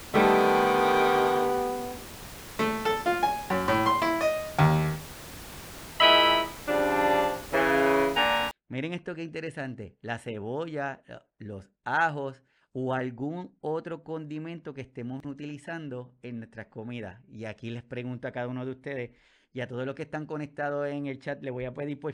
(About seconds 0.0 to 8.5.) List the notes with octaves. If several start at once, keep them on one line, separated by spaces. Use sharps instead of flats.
D3 D#3 G3 A3 B3 G4 E5
A3
A4
F4
G#5
F#2
A2
C6
E4
D#5
D#2
A#2 G#3 E4 D#5 E5 B5
C#3 F3 G3 D4
C#3 E3
D3 A#3 D4 F#5 G#5 A#5